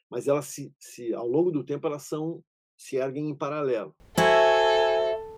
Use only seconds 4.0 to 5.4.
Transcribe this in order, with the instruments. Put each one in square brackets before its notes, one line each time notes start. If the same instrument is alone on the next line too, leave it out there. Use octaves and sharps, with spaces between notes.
[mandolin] A3 E4 [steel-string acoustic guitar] F#4 C5 [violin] A4 [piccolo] G#5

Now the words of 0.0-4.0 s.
mas elas se, se ao longo do tempo elas são se erguem em paralelo.